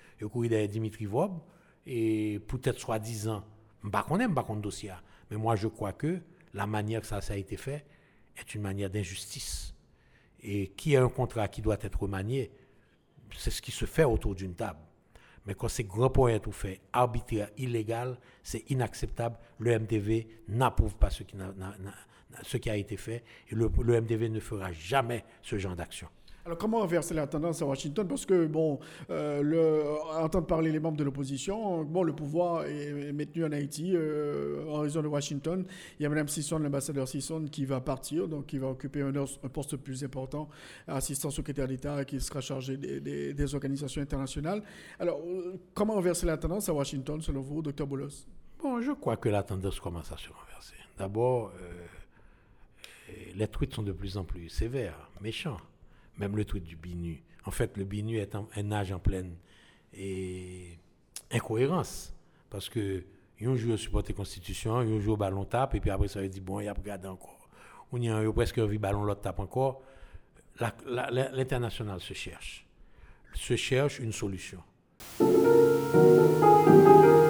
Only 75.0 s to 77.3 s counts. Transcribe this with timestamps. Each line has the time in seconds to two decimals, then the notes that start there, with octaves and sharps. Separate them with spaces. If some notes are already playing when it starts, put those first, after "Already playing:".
75.20 C#3 F#3 A3 C#4 A4
75.34 A4
75.44 A#4
75.93 D#3 F#3 B3 D#4 A#4
76.18 A4
76.42 G#4
76.67 F#2 D#3 G3 G4
76.85 G#4
77.03 A#4